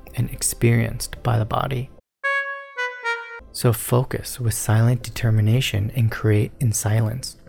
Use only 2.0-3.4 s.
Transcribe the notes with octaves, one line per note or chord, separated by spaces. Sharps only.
C#5
B4
A#4